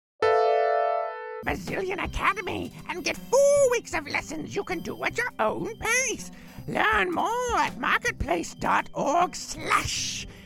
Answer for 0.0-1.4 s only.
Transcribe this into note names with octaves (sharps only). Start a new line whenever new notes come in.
A4 B4 D5 E5 F5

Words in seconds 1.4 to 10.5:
Bazillion Academy and get four weeks of lessons you can do at your own pace. Learn more at marketplace.org slash